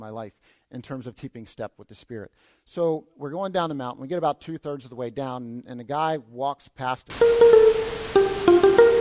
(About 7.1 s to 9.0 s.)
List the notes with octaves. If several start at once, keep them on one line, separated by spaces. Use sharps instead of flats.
A#4
A#4
A4
G4
F4
G4
A#4